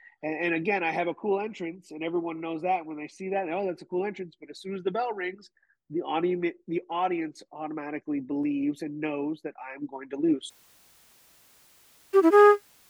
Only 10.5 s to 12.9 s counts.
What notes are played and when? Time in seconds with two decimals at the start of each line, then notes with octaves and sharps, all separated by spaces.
12.13 G4
12.23 E4
12.32 G#4